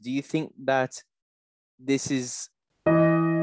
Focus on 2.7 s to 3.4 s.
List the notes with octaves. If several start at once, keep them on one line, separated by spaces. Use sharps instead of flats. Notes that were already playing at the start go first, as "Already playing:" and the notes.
E3 D#5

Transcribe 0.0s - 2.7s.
Do you think that this is